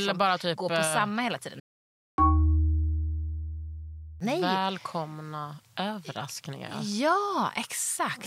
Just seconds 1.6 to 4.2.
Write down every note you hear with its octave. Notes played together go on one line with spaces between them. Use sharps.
D#2 C#6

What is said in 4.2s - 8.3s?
Nej, Välkomna överraskningar. Ja, exakt.